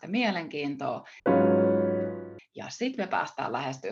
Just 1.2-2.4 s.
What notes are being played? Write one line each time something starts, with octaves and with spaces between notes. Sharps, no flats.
G#2 F#3 C#4 F4 B4